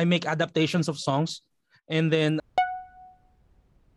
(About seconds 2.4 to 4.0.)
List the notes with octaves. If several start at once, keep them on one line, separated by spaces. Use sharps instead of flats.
F#5